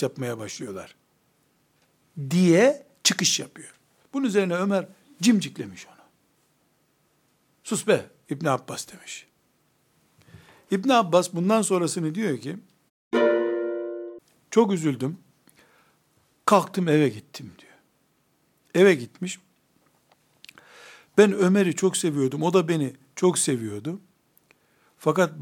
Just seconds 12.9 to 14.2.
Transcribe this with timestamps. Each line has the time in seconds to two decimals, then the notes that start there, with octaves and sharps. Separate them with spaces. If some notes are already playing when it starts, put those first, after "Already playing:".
13.13 F4 A#4 B4 D5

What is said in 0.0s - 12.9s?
yapmaya başlıyorlar? Diye çıkış yapıyor. Bunun üzerine Ömer cimciklemiş onu. Sus be İbn Abbas demiş. İbn Abbas bundan sonrasını diyor ki,